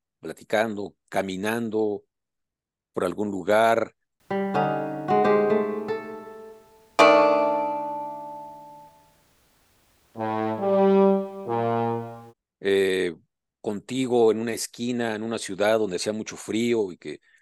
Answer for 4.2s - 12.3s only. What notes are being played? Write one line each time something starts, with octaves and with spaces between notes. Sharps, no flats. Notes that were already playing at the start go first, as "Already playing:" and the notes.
G3
D3 C#4 D#4
G#3 F#4
G#3 G4 C5
A3
A4
D#3 A3 D4
A2
G3
A#2